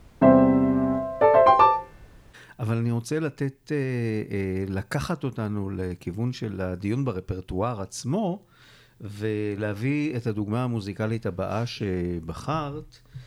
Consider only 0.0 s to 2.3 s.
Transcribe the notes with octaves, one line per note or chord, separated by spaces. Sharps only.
E2 C3 G3 C4 C5 E5
A4 D5
C5 E5
G5 C6
A5 D6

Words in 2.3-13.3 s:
אבל אני רוצה לתת, אה, אה, לקחת אותנו לכיוון של הדיון ברפרטואר עצמו, ולהביא את הדוגמה המוזיקלית הבאה שבחרת,